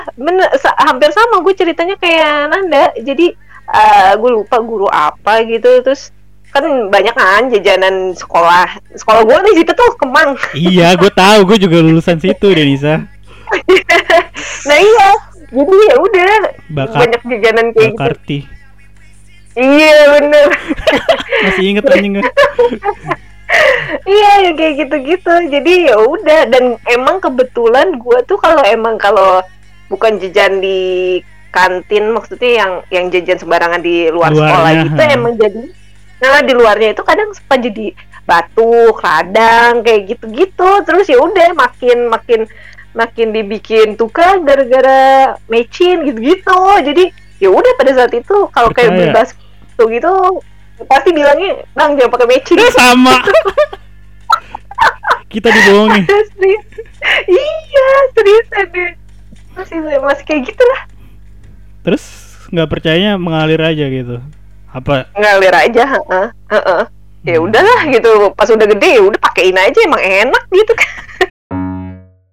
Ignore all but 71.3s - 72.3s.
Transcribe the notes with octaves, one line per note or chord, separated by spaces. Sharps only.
F#2